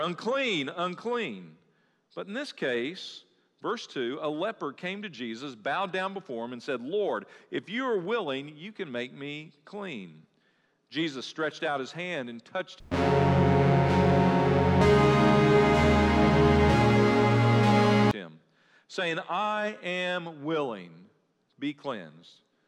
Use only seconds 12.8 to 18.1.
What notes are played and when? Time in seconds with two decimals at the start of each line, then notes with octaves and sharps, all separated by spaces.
12.91 F2 C#3 F#3
13.86 F2 C#3 F#3
14.81 D#2 C#3 G#3 D#4 G#4
15.74 D#2 C#3 G#3 D#4 G#4
16.69 A#2 G#3 C#4 G#4
17.63 A#2 G#3 C#4 G#4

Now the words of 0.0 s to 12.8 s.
unclean, unclean. But in this case, verse 2 a leper came to Jesus, bowed down before him, and said, Lord, if you are willing, you can make me clean. Jesus stretched out his hand and touched